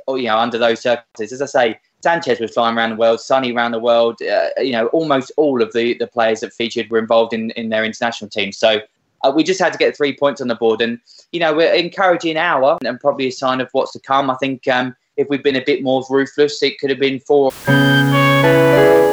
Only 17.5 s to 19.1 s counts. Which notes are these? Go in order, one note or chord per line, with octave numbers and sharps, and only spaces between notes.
C#3 B3 G6
C#5
E3 B4 A5
G#4 D5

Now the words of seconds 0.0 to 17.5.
oh, You know, under those circumstances, as I say, Sanchez was flying around the world, Sonny around the world. Uh, you know, almost all of the, the players that featured were involved in, in their international team. So uh, we just had to get three points on the board, and you know, we're encouraging hour and probably a sign of what's to come. I think um, if we'd been a bit more ruthless, it could have been four